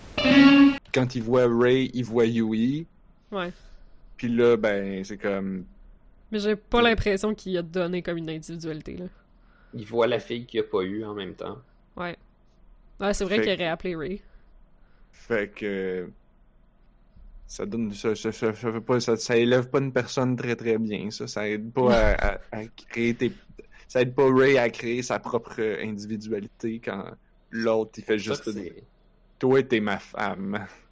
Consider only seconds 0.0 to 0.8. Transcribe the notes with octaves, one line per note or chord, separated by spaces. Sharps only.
D5
C4
C#4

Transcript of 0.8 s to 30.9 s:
quand il voit Ray, il voit Yui. Ouais. Puis là, ben, c'est comme. Mais j'ai pas l'impression qu'il a donné comme une individualité, là. Il voit la fille qu'il a pas eu en même temps. Ouais. Ouais, c'est vrai Fait qu'il aurait appelé Ray. Fait que. Ça donne. Ça, ça, ça, ça fait pas, ça, ça élève pas une personne très très bien, ça. Ça aide pas à, à- à créer tes. Ça aide pas Ray à créer sa propre individualité quand l'autre il fait juste dire Toi t'es ma femme.